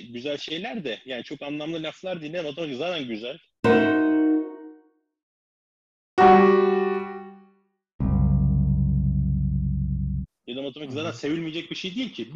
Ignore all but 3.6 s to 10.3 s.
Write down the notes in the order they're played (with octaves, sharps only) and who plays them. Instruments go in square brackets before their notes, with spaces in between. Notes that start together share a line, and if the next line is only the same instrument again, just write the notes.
[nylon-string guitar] D#4 F#4 A#4 C5 E5 F#5
[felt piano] G3 F#4
[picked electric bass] F#1 C2